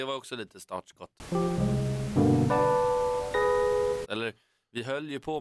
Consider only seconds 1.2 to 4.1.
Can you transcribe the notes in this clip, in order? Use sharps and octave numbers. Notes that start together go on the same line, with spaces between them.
F3 G4
C2 G#3
G2 B2 D3 A#3
B4 D5 F#5 A5
G#4 B4 A#6